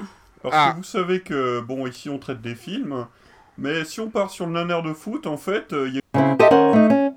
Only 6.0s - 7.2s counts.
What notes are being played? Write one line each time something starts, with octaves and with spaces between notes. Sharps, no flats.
C#3 C4 E4
G4 A4 C5 D#5 E5
D#3 C#4 A#4 C5 F#5
A3 D#4
C#4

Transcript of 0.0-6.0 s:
Parce Ah. que vous savez que, bon, ici on traite des films. Mais si on part sur le nanar de foot, en fait, euh, il y a